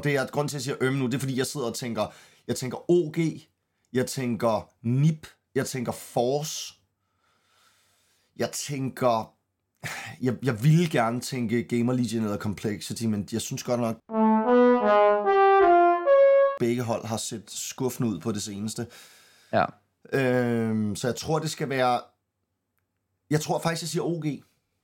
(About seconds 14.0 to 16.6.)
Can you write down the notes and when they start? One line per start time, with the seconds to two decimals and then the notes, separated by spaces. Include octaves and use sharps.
14.12 A3
14.46 B3
14.82 G#3
15.26 G4
15.61 F4
16.07 C#5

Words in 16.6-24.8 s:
begge hold har set skuffende ud på det seneste. Ja. Øhm, så jeg tror, det skal være... Jeg tror faktisk, jeg siger OG.